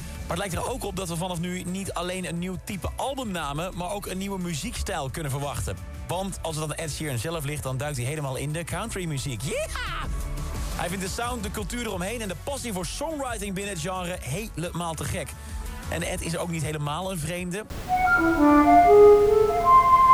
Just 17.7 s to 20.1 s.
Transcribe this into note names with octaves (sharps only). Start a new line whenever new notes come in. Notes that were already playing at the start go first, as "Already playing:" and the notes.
F#5
F6
E4
D4
F5
G#4
A4
F5
C6
C6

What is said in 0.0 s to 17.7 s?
Maar het lijkt er ook op dat we vanaf nu niet alleen een nieuw type albumnamen... maar ook een nieuwe muziekstijl kunnen verwachten. Want als het aan Ed Sheeran zelf ligt, dan duikt hij helemaal in de countrymuziek. Yeah! Hij vindt de sound, de cultuur eromheen en de passie voor songwriting binnen het genre helemaal te gek. En Ed is ook niet helemaal een vreemde.